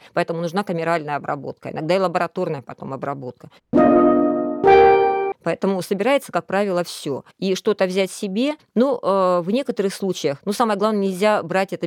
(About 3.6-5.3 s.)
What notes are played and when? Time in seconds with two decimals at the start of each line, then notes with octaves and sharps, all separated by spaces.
3.73 B3 D4 F4 D#5
4.64 G4 A#4 G5